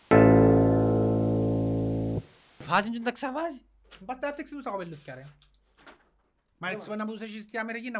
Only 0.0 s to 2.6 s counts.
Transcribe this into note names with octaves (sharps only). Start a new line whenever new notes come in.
A1 F4 A4 E5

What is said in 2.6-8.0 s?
φάση και τα ξαβάζει. Πάστε να πτύξετε τους τα κοπελούθια ρε. Μα έτσι να μου τους έχεις στην Αμερική να